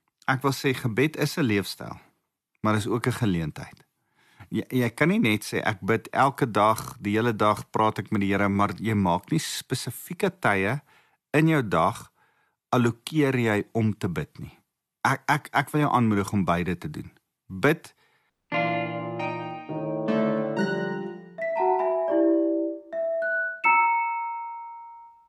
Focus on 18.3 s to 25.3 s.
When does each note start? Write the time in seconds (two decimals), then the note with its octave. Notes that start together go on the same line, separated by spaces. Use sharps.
18.52 A#2 E3 D4 F4
19.19 D#4 G5
19.69 A2 D#3
20.08 D3 A3
20.57 F3 G3 A#5 F#6 A#6
21.38 E5 B6
21.56 F#4 F#5 A5 A#5
21.79 E5 G#5 B5
22.08 E4 G4 D5
22.93 E5
23.22 F#6
23.64 A#5 E6 C#7 E7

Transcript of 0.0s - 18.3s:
ek wil sê gebed is 'n leefstyl. Maar is ook 'n geleentheid. Jy jy kan nie net sê ek bid elke dag, die hele dag praat ek met die Here, maar jy maak nie spesifieke tye in jou dag allokeer jy om te bid nie. Ek ek ek wil jou aanmoedig om beide te doen. Bid